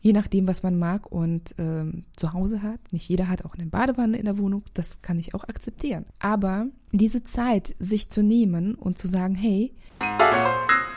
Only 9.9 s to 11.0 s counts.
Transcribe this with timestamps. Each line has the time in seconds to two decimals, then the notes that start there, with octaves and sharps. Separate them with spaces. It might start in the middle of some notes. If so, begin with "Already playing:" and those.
10.01 G#2 D#7
10.19 F#4 G#4 A4 D5 E5 F5
10.32 A#2 C#5 F#5 C#7
10.45 C5
10.69 D#6 E6 F#6 G#6 A#6 C7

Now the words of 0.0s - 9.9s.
Je nachdem, was man mag und ähm, zu Hause hat. Nicht jeder hat auch eine Badewanne in der Wohnung. Das kann ich auch akzeptieren. Aber diese Zeit, sich zu nehmen und zu sagen, hey,